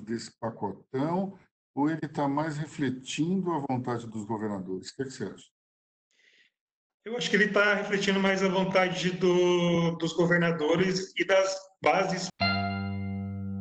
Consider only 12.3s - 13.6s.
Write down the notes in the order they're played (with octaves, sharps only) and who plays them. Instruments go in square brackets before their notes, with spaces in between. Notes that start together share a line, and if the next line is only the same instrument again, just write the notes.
[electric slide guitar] G2 F5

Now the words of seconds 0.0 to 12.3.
desse pacotão, ou ele está mais refletindo a vontade dos governadores? O que, é que você acha? Eu acho que ele está refletindo mais a vontade do, dos governadores e das bases